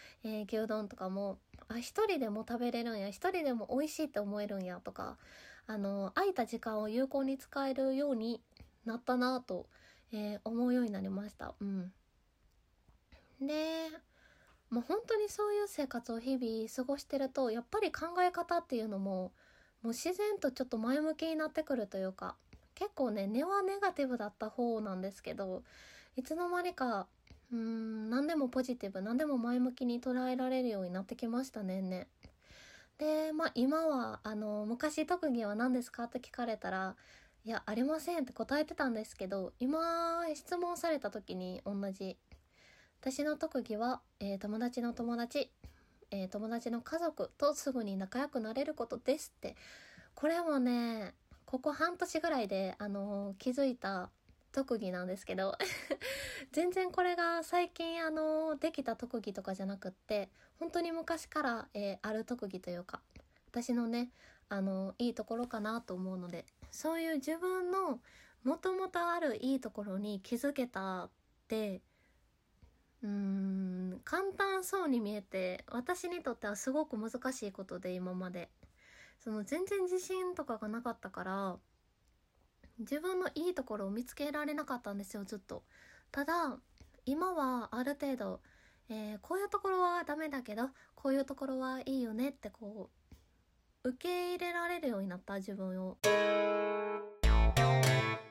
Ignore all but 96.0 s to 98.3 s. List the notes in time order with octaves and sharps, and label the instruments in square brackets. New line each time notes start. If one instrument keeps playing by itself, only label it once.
[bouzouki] G#3 A3 E4
[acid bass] A1 [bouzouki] A3
[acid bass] C3 [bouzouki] A#3
[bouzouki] A2 A3